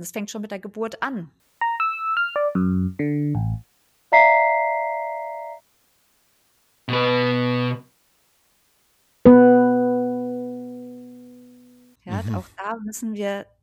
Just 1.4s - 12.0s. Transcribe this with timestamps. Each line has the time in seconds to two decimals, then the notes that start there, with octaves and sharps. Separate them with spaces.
1.61 A#5
1.80 E6
2.17 F6
2.36 D5
2.55 F#2
2.99 D3
3.35 A1
4.12 D5 E5 F5 A#5 B6 C7
6.88 B2 B4
9.26 B3 B4